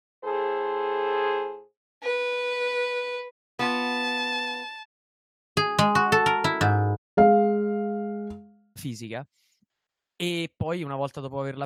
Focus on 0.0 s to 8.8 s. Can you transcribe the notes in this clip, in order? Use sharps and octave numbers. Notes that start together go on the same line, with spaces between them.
A2 G#4 A4 C5
B4
B3 F4 A5
G#4
G#3
F#4
A4
A#4
E4
G#2
G#3 F5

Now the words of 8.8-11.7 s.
fisica e poi una volta dopo averla